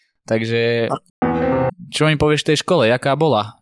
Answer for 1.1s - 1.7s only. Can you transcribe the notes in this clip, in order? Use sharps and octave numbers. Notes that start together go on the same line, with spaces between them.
E2 B3
C4
C3